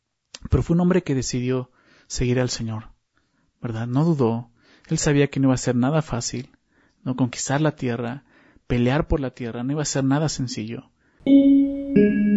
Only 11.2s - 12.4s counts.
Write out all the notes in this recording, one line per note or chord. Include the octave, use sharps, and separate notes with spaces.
C#4
G#3